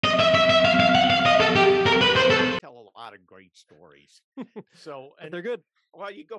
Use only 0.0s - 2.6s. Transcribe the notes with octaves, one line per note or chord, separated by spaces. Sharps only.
D#5
E5
E5
E5
F5
F5
F#5
F5
D#5
A4
G4
A#4
B4
C5
A4